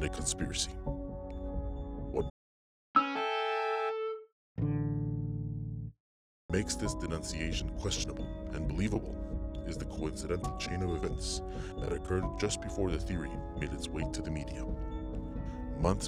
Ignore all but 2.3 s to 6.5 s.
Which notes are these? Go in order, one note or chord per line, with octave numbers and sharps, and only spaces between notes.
C#4 B4 E6
A4 E5 G5 G#5
A1 D3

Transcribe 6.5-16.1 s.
makes this denunciation questionable and believable is the coincidental chain of events that occurred just before the theory made its way to the media. Months